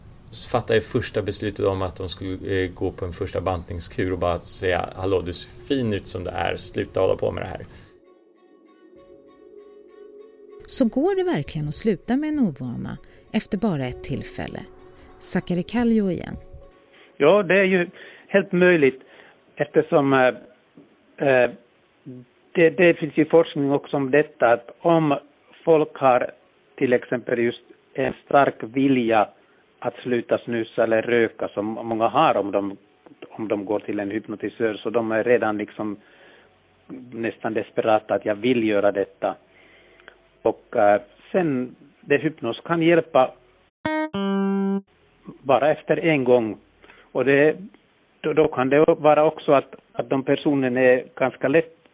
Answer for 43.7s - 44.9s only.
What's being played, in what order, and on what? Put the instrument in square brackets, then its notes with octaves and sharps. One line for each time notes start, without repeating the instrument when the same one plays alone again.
[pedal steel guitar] D#4
G3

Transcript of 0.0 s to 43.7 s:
fattade första beslutet om att de skulle eh, gå på en första bantningskur och bara säga Hallå, du ser fin ut som du är, sluta hålla på med det här. Så går det verkligen att sluta med en ovana efter bara ett tillfälle? Sakari Kallio igen. Ja, det är ju helt möjligt eftersom äh, det, det, finns ju forskning också om detta att om folk har till exempel just en stark vilja att sluta snusa eller röka som många har om de, om de går till en hypnotisör så de är redan liksom nästan desperata att jag vill göra detta. Och äh, sen det hypnos kan hjälpa